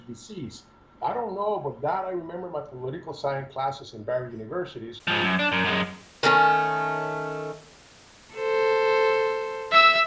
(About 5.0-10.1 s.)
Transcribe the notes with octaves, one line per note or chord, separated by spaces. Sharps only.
G#2 F3
F#2
D4
F#2
F#2 G#3
D#3 A3 C4 C#4
A4 C5
E5 E6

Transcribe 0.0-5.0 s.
be seized. I don't know, but that I remember my political science classes in Barry University is